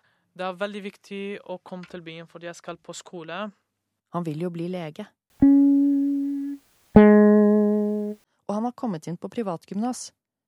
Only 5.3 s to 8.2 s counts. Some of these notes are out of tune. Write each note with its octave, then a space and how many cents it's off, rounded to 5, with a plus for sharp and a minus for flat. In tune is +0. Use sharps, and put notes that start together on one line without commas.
C#4 +20
G#3 +15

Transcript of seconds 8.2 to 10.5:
og han har kommet inn på privatgymnas.